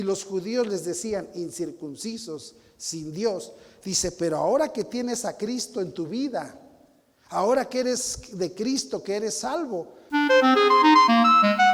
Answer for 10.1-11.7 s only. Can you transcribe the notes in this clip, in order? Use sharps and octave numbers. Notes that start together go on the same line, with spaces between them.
D4
C5
C4
G#4
C6
D#4
C6
A#3
E6
G#3
F#5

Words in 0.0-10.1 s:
los judíos les decían, incircuncisos, sin Dios. Dice, pero ahora que tienes a Cristo en tu vida, ahora que eres de Cristo, que eres salvo,